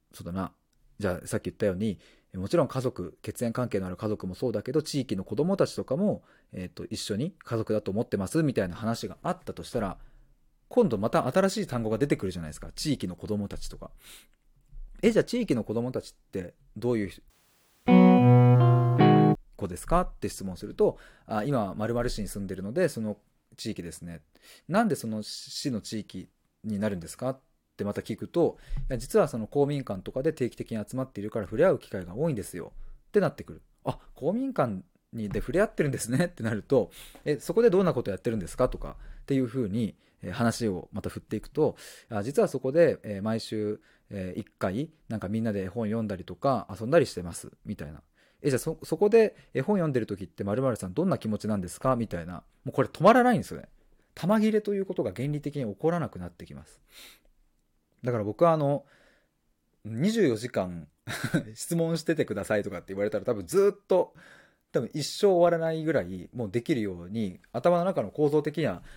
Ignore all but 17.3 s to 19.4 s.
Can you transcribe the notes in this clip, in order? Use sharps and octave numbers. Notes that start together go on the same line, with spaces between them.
F#3 B3
B2
F4
D#3 G#3 F#4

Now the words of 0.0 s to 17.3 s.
そうだな。じゃあ、さっき言ったように、もちろん家族、血縁関係のある家族もそうだけど、地域の子供たちとかも、えっ、ー、と、一緒に家族だと思ってますみたいな話があったとしたら、今度また新しい単語が出てくるじゃないですか。地域の子供たちとか。え、じゃあ地域の子供たちってどういう